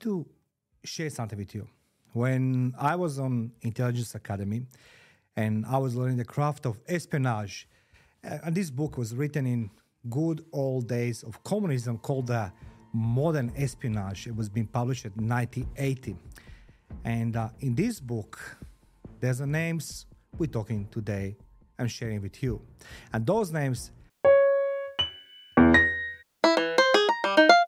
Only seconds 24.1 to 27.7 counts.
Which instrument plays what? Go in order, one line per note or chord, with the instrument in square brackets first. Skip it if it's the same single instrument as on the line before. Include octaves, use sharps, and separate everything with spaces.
[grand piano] C#5
F#7
E2
A#6
[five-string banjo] E4
E3
C5
G#4
A#5
G3
D#4
F5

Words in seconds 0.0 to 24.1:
to share something with you. When I was on Intelligence Academy and I was learning the craft of espionage, uh, and this book was written in good old days of communism called the Modern Espionage. It was being published in 1980. And uh, in this book, there's the names we're talking today and sharing with you. And those names